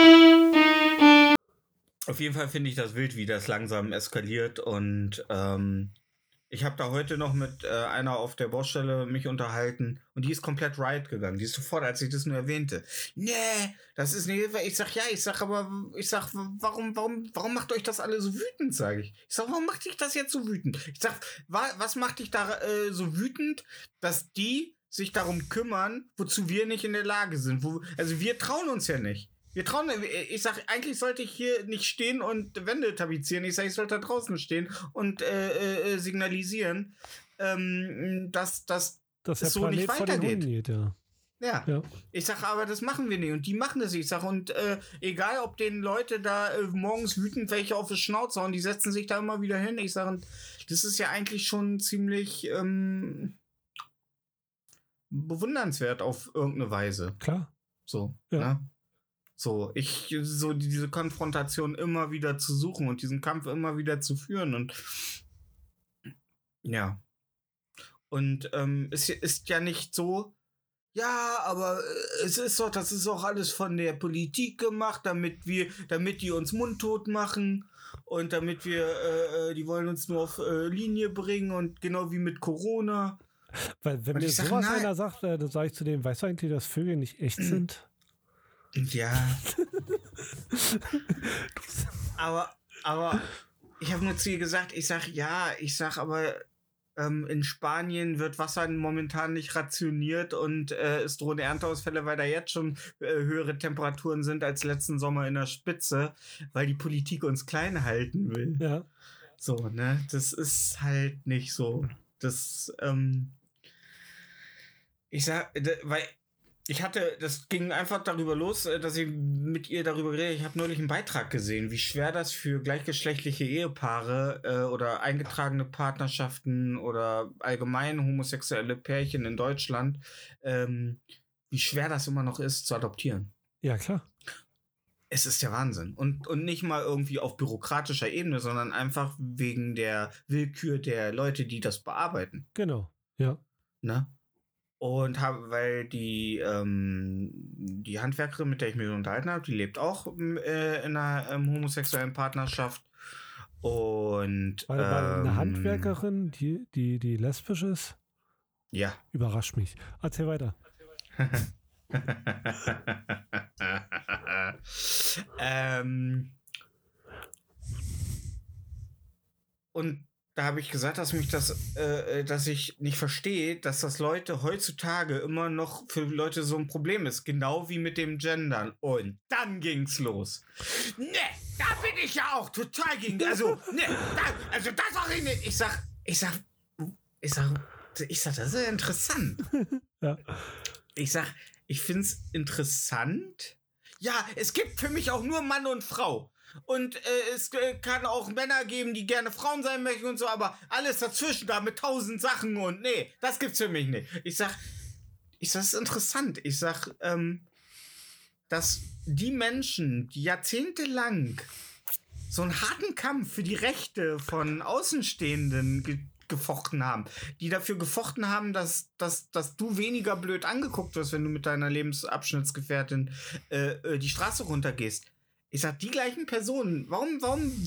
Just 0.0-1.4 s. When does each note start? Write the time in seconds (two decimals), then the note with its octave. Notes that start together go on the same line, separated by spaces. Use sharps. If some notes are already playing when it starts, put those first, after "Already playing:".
Already playing: E4
0.54 D#4
1.00 D4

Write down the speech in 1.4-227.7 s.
auf jeden Fall finde ich das wild, wie das langsam eskaliert und ähm, ich habe da heute noch mit äh, einer auf der Baustelle mich unterhalten und die ist komplett right gegangen. Die ist sofort, als ich das nur erwähnte. Nee, das ist nicht. Ich sag ja, ich sag aber, ich sag, warum, warum, warum macht euch das alle so wütend, sage ich. Ich sag, warum macht dich das jetzt so wütend? Ich sag, wa, was macht dich da äh, so wütend, dass die sich darum kümmern, wozu wir nicht in der Lage sind? Wo, also wir trauen uns ja nicht. Wir trauen, ich sag, eigentlich sollte ich hier nicht stehen und Wände tapezieren. Ich sag, ich sollte da draußen stehen und äh, äh, signalisieren, ähm, dass, dass Dass der so nicht Planet den weitergeht. Geht, ja. ja. ja. Ich sag, aber das machen wir nicht und die machen das. Ich sag, und äh, egal, ob den Leute da äh, morgens wütend welche auf die Schnauze hauen, die setzen sich da immer wieder hin. Ich sag, und das ist ja eigentlich schon ziemlich ähm, bewundernswert auf irgendeine Weise. Klar. So, Ja. ne? So, ich, so diese Konfrontation immer wieder zu suchen und diesen Kampf immer wieder zu führen und ja. Und ähm, es ist ja nicht so, ja, aber es ist doch, das ist auch alles von der Politik gemacht, damit wir, damit die uns mundtot machen und damit wir, äh, äh, die wollen uns nur auf äh, Linie bringen und genau wie mit Corona. Weil wenn Und mir sag, sowas nein. einer sagt, äh, dann sage ich zu dem, weißt du eigentlich, dass Vögel nicht echt sind? Ja. aber, aber ich habe nur zu ihr gesagt, ich sag ja, ich sag aber ähm, in Spanien wird Wasser momentan nicht rationiert und äh, es drohen Ernteausfälle, weil da jetzt schon äh, höhere Temperaturen sind als letzten Sommer in der Spitze, weil die Politik uns klein halten will. Ja. So, ne? Das ist halt nicht so. Das, ähm, ich sag, weil ich hatte, das ging einfach darüber los, äh, dass ich mit ihr darüber rede. Ich habe neulich einen Beitrag gesehen, wie schwer das für gleichgeschlechtliche Ehepaare äh, oder eingetragene Partnerschaften oder allgemein homosexuelle Pärchen in Deutschland, ähm, wie schwer das immer noch ist zu adoptieren. Ja, klar. Es ist der Wahnsinn. Und, und nicht mal irgendwie auf bürokratischer Ebene, sondern einfach wegen der Willkür der Leute, die das bearbeiten. Genau. Ja. Ne? Und hab, weil die, ähm, die Handwerkerin, mit der ich mich unterhalten habe, die lebt auch äh, in einer ähm, homosexuellen Partnerschaft. Und. Weil, weil eine ähm, Handwerkerin, die, die, die lesbisch ist, Ja. überrascht mich. Erzähl weiter. ähm, und da habe ich gesagt, dass mich das, äh, dass ich nicht verstehe, dass das Leute heutzutage immer noch für Leute so ein Problem ist, genau wie mit dem Gendern. Und dann ging's los. Ne, da bin ich ja auch total gegen. Also, ne, da, also das sag ich nicht. Ich sag, ich sag, ich sag, ich sag, das ist ja interessant. Ja. Ich sag, ich find's interessant. Ja, es gibt für mich auch nur Mann und Frau. Und äh, es äh, kann auch Männer geben, die gerne Frauen sein möchten und so, aber alles dazwischen da mit tausend Sachen und nee, das gibt's für mich nicht. Ich sag, ich sag, das ist interessant. Ich sag, ähm, dass die Menschen, die jahrzehntelang so einen harten Kampf für die Rechte von Außenstehenden ge gefochten haben, die dafür gefochten haben, dass, dass, dass du weniger blöd angeguckt wirst, wenn du mit deiner Lebensabschnittsgefährtin äh, äh, die Straße runtergehst. Ich sag, die gleichen Personen, warum, warum